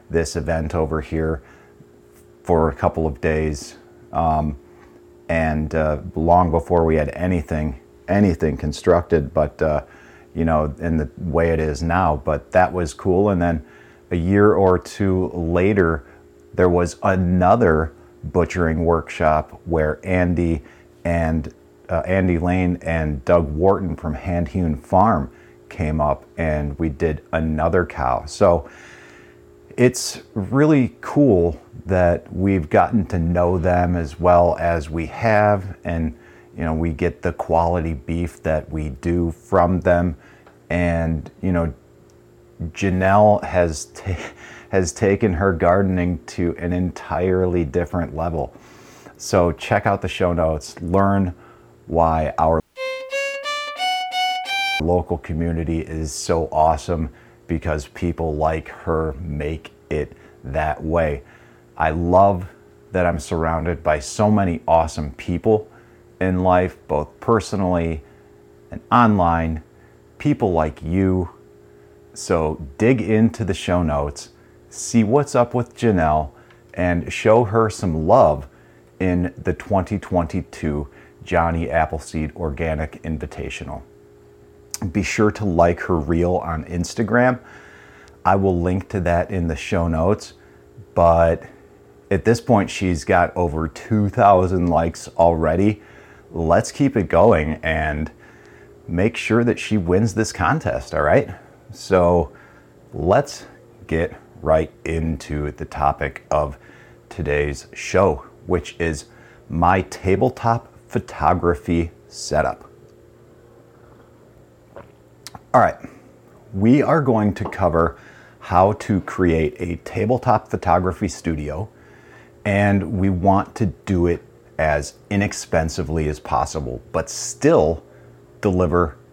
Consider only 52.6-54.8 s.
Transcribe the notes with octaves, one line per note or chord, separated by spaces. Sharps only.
C5
C#5
D5
F#5
F#5
G5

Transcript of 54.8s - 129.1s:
local community is so awesome because people like her make it that way I love that I'm surrounded by so many awesome people in life, both personally and online, people like you. So dig into the show notes, see what's up with Janelle, and show her some love in the 2022 Johnny Appleseed Organic Invitational. Be sure to like her reel on Instagram. I will link to that in the show notes, but at this point, she's got over 2,000 likes already. Let's keep it going and make sure that she wins this contest, all right? So let's get right into the topic of today's show, which is my tabletop photography setup. All right, we are going to cover how to create a tabletop photography studio and we want to do it as inexpensively as possible, but still deliver